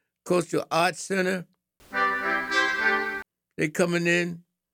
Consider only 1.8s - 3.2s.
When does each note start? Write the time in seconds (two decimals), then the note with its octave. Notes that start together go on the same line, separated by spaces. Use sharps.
1.92 G3 C4 G4 B4 D5
2.21 G3 C4 E4 G4
2.50 E4 G4 C5
2.78 A3 D4 G4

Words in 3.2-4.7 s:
They coming in,